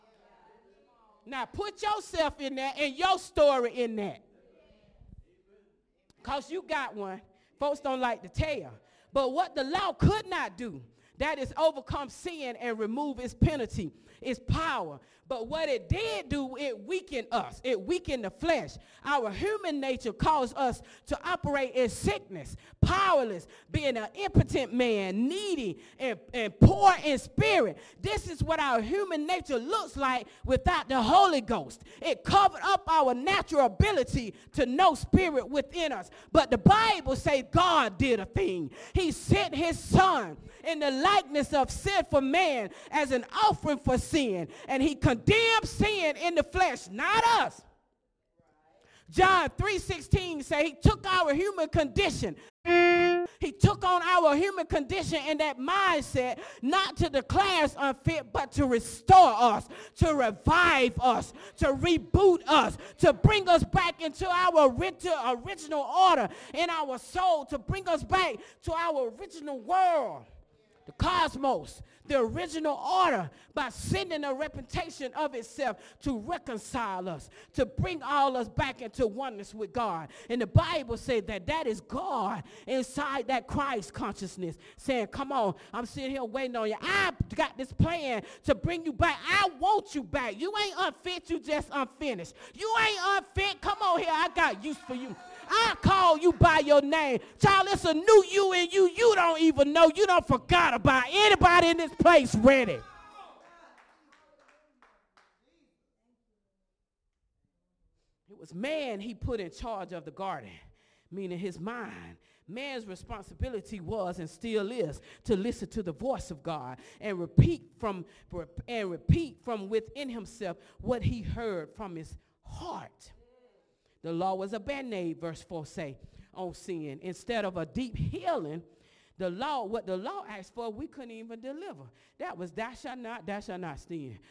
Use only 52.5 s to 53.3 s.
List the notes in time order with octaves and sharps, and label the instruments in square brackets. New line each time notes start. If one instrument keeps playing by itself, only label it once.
[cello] F4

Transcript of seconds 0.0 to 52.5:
now put yourself in that and your story in that. Because you got one. Folks don't like to tell. But what the law could not do, that is overcome sin and remove its penalty, its power. But what it did do, it weakened us. It weakened the flesh. Our human nature caused us to operate in sickness, powerless, being an impotent man, needy, and, and poor in spirit. This is what our human nature looks like without the Holy Ghost. It covered up our natural ability to know spirit within us. But the Bible says God did a thing. He sent his son in the likeness of sinful man as an offering for sin. And he condemned sin in the flesh, not us. John 3.16 say he took our human condition.